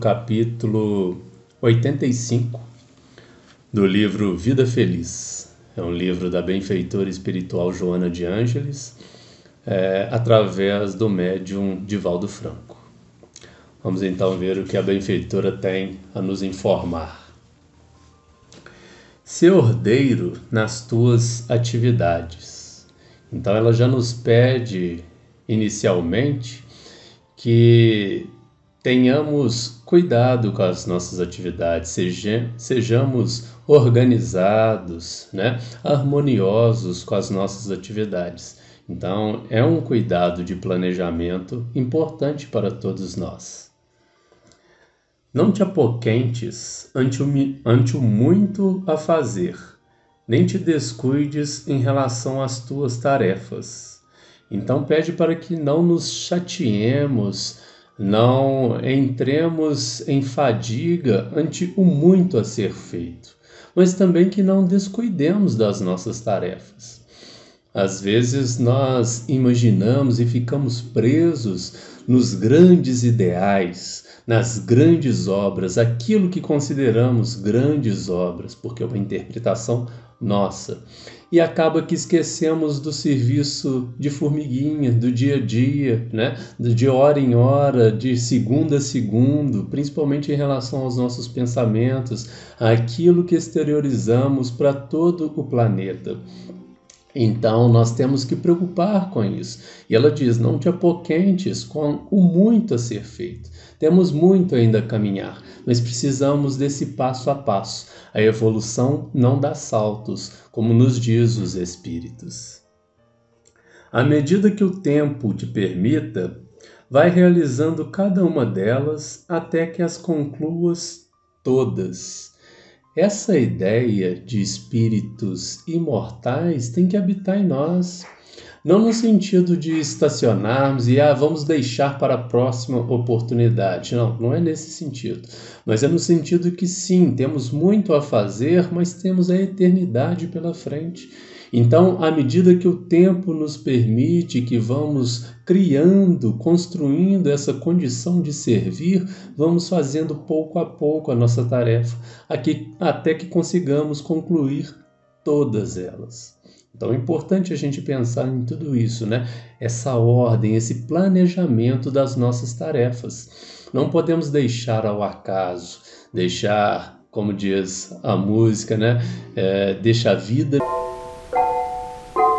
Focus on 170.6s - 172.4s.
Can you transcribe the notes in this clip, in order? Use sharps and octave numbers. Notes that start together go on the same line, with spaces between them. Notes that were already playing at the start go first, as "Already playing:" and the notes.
Already playing: F#4 B4 E5 A5
B4 F#5 A5
F#4 A4 F#5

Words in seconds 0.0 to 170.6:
capítulo 85 do livro Vida Feliz. É um livro da benfeitora espiritual Joana de Ângeles é, através do médium Divaldo Franco. Vamos então ver o que a benfeitora tem a nos informar. Ser ordeiro nas tuas atividades. Então ela já nos pede inicialmente que tenhamos cuidado com as nossas atividades, seja, sejamos organizados, né, harmoniosos com as nossas atividades. Então, é um cuidado de planejamento importante para todos nós. Não te apoquentes ante o, ante o muito a fazer, nem te descuides em relação às tuas tarefas. Então, pede para que não nos chateemos, não entremos em fadiga ante o muito a ser feito, mas também que não descuidemos das nossas tarefas. Às vezes nós imaginamos e ficamos presos nos grandes ideais, nas grandes obras, aquilo que consideramos grandes obras, porque é uma interpretação nossa. E acaba que esquecemos do serviço de formiguinha, do dia a dia, né? de hora em hora, de segundo a segundo, principalmente em relação aos nossos pensamentos, aquilo que exteriorizamos para todo o planeta. Então nós temos que preocupar com isso. E ela diz: não te apoquentes com o muito a ser feito. Temos muito ainda a caminhar, mas precisamos desse passo a passo. A evolução não dá saltos, como nos diz os Espíritos. À medida que o tempo te permita, vai realizando cada uma delas até que as concluas todas essa ideia de espíritos imortais tem que habitar em nós. Não no sentido de estacionarmos e ah, vamos deixar para a próxima oportunidade. Não, não é nesse sentido. Mas é no sentido que sim, temos muito a fazer, mas temos a eternidade pela frente. Então, à medida que o tempo nos permite que vamos criando, construindo essa condição de servir, vamos fazendo pouco a pouco a nossa tarefa, aqui, até que consigamos concluir todas elas. Então é importante a gente pensar em tudo isso, né? Essa ordem, esse planejamento das nossas tarefas. Não podemos deixar ao acaso, deixar como diz a música, né? É, deixa a vida